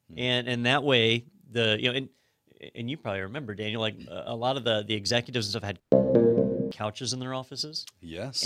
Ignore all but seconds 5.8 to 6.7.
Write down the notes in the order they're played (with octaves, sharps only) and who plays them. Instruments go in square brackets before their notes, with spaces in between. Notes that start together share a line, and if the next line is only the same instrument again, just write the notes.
[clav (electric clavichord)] C2
A#2
C2